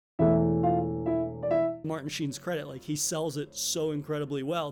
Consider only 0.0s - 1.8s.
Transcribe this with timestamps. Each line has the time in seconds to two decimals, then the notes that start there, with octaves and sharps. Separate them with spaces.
0.19 E1 E2 E3 A3 E4 E5
0.63 F4 F5
1.06 E4 E5
1.43 D5
1.51 E4 E5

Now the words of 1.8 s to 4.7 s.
Martin Sheen's credit, like he sells it so incredibly well.